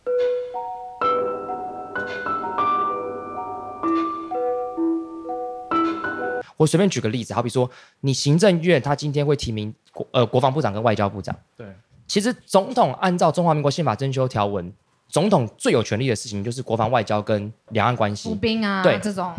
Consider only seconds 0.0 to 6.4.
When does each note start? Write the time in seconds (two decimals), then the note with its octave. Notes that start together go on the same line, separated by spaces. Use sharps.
0.07 B4
0.54 F#5 A#5
1.01 B4 E6
1.49 F#5 A#5
1.95 B4 F#6
2.26 E6
2.42 F#5 A#5
2.58 D6
2.89 B4
3.36 F#5 A#5
3.83 E4 D6
4.31 B4 F#5
4.77 E4
5.25 B4 F#5
5.71 E4 E6
6.04 F#6
6.19 B4 F#5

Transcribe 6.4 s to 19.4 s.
我随便举个例子，好比说，你行政院他今天会提名国呃国防部长跟外交部长。对，其实总统按照中华民国宪法增修条文，总统最有权力的事情就是国防外交跟两岸关系。服兵啊，对这种。